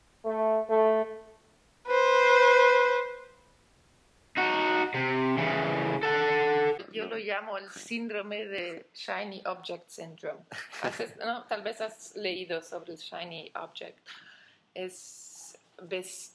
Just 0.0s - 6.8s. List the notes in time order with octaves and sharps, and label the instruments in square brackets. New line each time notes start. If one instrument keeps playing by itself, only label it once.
[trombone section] A3
A3
[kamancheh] B4 C5
[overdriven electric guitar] D#4 F#4
C3
C#3 E3
A4 F#5